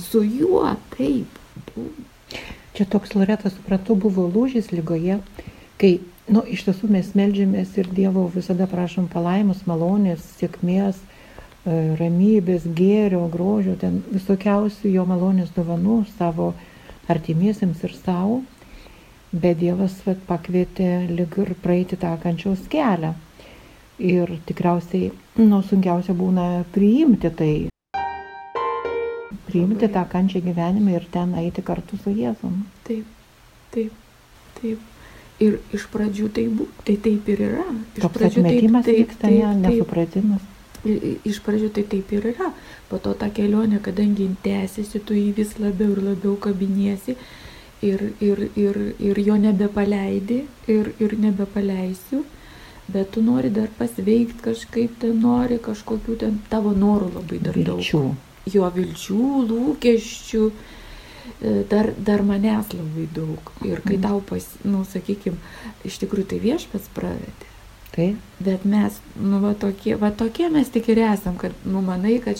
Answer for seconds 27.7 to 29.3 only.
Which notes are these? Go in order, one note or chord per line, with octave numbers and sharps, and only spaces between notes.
G5 A#5
A#4 A5 B5 C6
A#4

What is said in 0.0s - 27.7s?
Su juo taip. Būtų. Čia toks Loretas, supratau, buvo lūžis lygoje, kai Nu, iš tiesų mes melžiamės ir Dievo visada prašom palaimus, malonės, sėkmės, e, ramybės, gėrio, grožio, ten visokiausių jo malonės dovanų savo artimiesiems ir savo. Bet Dievas vat, pakvietė lyg ir praeiti tą kančiaus kelią. Ir tikriausiai, nu, sunkiausia būna priimti tai,